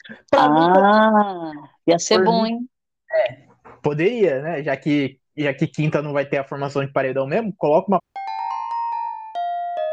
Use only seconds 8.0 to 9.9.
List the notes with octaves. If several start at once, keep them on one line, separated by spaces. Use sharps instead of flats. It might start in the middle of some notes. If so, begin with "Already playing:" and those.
G5
A5
A#5
C6
A#5
A5
F5
D#5